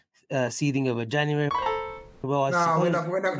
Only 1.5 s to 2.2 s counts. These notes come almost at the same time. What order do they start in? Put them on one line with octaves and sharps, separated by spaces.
C#6 B5 C5 A#5 A4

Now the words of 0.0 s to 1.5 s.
uh, seething over January.